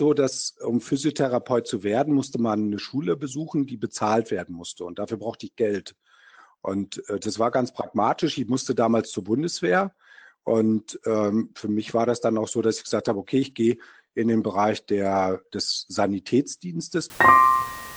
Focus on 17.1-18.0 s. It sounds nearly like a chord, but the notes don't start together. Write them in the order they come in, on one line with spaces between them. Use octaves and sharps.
A#6 C6 D6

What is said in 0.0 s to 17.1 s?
so, dass um Physiotherapeut zu werden, musste man eine Schule besuchen, die bezahlt werden musste. Und dafür brauchte ich Geld. Und äh, das war ganz pragmatisch. Ich musste damals zur Bundeswehr. Und ähm, für mich war das dann auch so, dass ich gesagt habe, okay, ich gehe in den Bereich der, des Sanitätsdienstes,